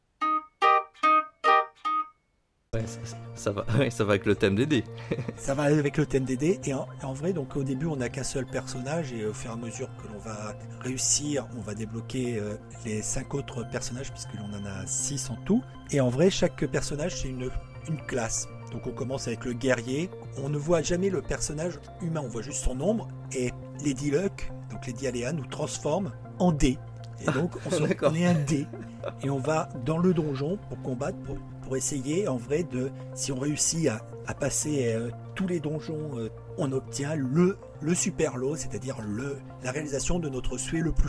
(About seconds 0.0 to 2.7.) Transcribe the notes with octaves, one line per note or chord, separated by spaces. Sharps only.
D#4
G4 A#4 D#5
D#4
G4 A#4 D#5
D#4